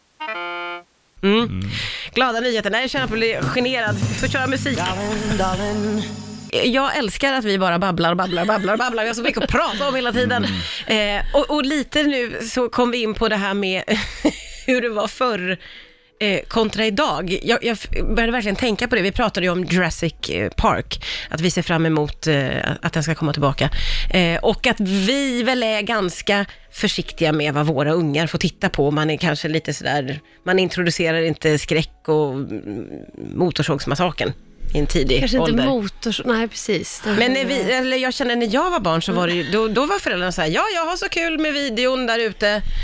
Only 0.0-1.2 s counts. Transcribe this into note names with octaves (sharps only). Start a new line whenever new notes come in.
D#4
A3
F3